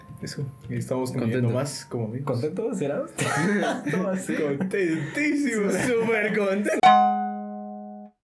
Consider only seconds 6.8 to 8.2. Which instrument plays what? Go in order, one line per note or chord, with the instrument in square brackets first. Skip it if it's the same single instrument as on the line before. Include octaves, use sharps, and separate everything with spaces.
[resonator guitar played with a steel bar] G#3 F#5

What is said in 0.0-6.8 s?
Eso, y estamos Contento. más como amigos. ¿Contento será? ¿Cómo así? Contentísimo. Súper contento.